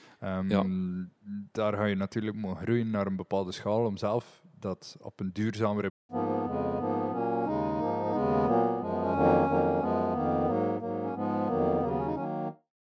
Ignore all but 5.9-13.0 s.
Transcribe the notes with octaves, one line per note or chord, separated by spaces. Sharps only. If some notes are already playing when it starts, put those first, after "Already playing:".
G#2 F3 A#3 B3
B3
F2 C#3 G#3
G#2 F3 A#3
A#2 F#3 A#3 C#4
D#2 C#3 G#3 D#4
G#2 F3 A#3
A#3
D#2 C#3 G#3 B3
A#2 F#3 A#3
F#2 F3 G#3
B3
C#4
F2 D#3 F#3 A#3
F2 D#3 F#3 A#3
F#2 F3 G#3 B3
F2 D#3 A#3
G#2 F#3 A#3
G#2 F#3 A#3
C#4
G#2 F3 G#3 B3
F2 D#3 F#3 A#3
D#2 C#3 F#3 A#3
B3
C#4
D#4
D#3 F#3 A#3 C#4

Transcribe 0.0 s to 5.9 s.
Ehm, Ja. Daar ga je natuurlijk moeten groeien naar een bepaalde schaal om zelf dat op een duurzamere